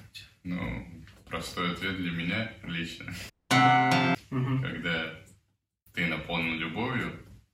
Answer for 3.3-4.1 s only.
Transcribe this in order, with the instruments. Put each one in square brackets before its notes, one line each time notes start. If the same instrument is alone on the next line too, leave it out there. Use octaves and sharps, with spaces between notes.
[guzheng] C3 F#5
F3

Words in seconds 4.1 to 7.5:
Мгм. Когда ты наполнен любовью,